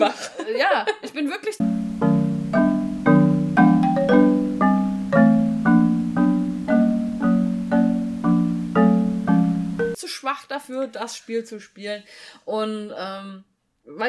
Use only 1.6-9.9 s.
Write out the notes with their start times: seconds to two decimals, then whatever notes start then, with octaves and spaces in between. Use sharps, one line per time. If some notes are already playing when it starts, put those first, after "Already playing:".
Already playing: F#3 A3 C#4
2.01 D#3 F#3 A3 C#4
2.53 G3 B3 D4 E5
3.06 D#3 F#3 B3 D4
3.57 F3 G#3 B3 D4 F#5
3.83 G5
3.96 C#5
4.09 G3 B3 D4 B4
4.61 G3 C4
5.13 E3 A3 C4 C#5
5.65 F3 A#3 D4
6.16 F#3 B3 D4
6.68 G3 A#3 C#4 D#5
7.21 F#3 A#3 C#4
7.72 F#3 A#3 C#4 D5
8.24 F3 A#3 D4
8.75 F#3 A3 C4 A4
9.28 F3 G#3 C#4
9.79 A#4